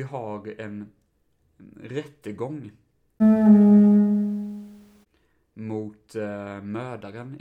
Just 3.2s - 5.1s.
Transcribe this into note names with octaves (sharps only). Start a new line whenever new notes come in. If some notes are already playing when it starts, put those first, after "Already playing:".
Already playing: A3
G#3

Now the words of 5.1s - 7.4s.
mot eh, mördaren